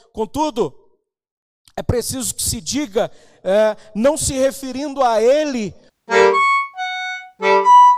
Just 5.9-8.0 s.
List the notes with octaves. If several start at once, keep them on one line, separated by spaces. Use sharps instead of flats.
G3 A#3 A4
C#6
F#5
G3 A4
B5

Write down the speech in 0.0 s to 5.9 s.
Contudo, é preciso que se diga, é, não se referindo a ele